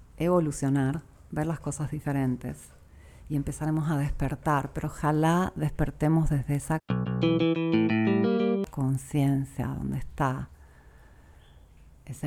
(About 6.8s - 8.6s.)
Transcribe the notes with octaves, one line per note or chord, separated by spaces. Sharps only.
B1
B1
E3
E3
E3
A2
A2
G3
A#3
G3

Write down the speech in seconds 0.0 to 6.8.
evolucionar, ver las cosas diferentes y empezaremos a despertar, pero ojalá despertemos desde esa